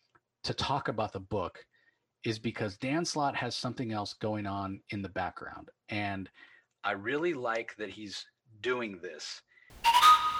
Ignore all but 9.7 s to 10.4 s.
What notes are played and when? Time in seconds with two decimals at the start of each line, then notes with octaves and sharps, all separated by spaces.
9.85 A#5
9.93 B5
10.02 D#6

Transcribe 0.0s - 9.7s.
to talk about the book is because Dan Slott has something else going on in the background, and I really like that he's doing this